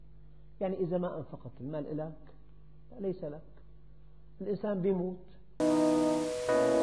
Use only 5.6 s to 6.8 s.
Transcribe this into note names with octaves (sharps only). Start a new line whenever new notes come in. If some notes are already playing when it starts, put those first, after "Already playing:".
Already playing: E3 B3 D#4 B4 D#5
B2 A#3 C#4 E4 B4 D#5